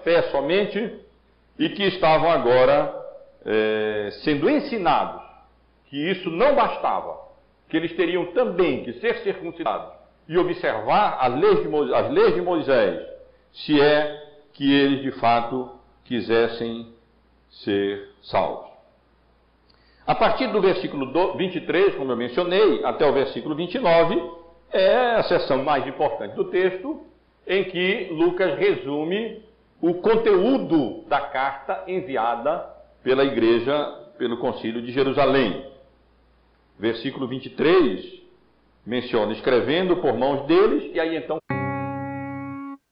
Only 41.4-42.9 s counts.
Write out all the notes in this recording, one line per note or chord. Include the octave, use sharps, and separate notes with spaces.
G2 C3 C#4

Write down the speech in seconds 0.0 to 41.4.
fé somente, e que estavam agora é, sendo ensinados que isso não bastava, que eles teriam também que ser circuncidados e observar as leis, de Moisés, as leis de Moisés, se é que eles de fato quisessem ser salvos. A partir do versículo 23, como eu mencionei, até o versículo 29, é a seção mais importante do texto, em que Lucas resume o conteúdo da carta enviada pela igreja, pelo concílio de Jerusalém. Versículo 23 menciona escrevendo por mãos deles, e aí então